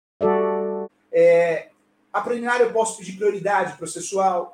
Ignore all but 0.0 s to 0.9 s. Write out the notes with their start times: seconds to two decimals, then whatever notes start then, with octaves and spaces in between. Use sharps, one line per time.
0.21 G3 F#4 A4 D5 E5